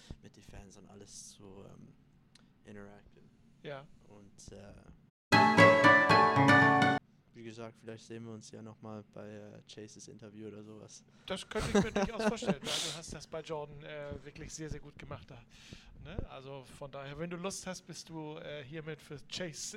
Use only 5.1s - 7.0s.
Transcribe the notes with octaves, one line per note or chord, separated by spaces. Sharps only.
A3 E5 G#5
E4 C#5 E5
E4 D5 F#5
A3 E5 G#5
C#3
D5 F#5
A3
F#5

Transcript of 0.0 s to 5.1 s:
mit den Fans und alles zu ähm, interacten. Ja, Und äh,